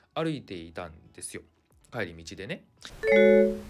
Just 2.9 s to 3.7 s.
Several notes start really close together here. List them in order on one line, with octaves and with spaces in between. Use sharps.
A4 C#5 G#3 F#4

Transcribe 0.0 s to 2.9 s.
歩いていたんですよ帰り道でね。